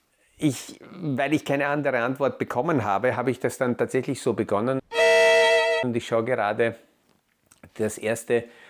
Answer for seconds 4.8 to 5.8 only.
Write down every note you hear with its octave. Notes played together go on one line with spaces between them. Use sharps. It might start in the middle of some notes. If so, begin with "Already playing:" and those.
A#4 E5